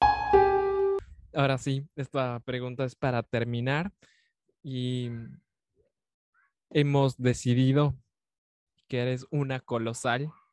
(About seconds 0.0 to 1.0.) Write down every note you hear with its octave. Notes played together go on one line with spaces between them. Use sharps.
G#5
G4